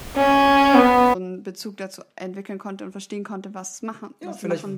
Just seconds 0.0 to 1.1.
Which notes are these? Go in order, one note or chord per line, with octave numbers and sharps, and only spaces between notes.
C#4
B3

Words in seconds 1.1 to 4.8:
einen Bezug dazu entwickeln konnte und verstehen konnte, was es machen. Ja, was vielleicht, machen,